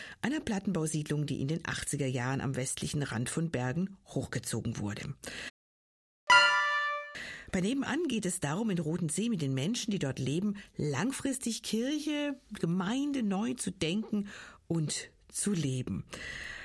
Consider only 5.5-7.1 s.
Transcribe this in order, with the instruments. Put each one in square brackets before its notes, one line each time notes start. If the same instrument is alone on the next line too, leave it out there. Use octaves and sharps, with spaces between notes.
[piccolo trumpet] D5 [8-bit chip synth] B5 F6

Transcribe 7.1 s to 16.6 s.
Bei Nebenan geht es darum, in Roten See mit den Menschen, die dort leben, langfristig Kirche, Gemeinde neu zu denken und zu leben.